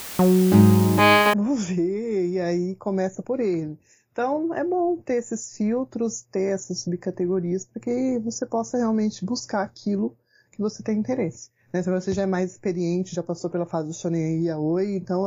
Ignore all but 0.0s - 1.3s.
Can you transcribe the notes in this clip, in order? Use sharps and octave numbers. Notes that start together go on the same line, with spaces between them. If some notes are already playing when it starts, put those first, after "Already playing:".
F#3
G#2 D#4
G#3